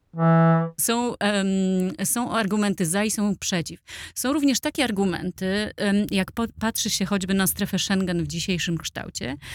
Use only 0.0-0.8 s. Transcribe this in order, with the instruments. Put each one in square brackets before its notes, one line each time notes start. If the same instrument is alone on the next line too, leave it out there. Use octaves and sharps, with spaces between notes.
[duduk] E3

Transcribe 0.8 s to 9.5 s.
Są, um, są argumenty za i są przeciw. Są również takie argumenty, um, jak patrzy się choćby na strefę Schengen w dzisiejszym kształcie,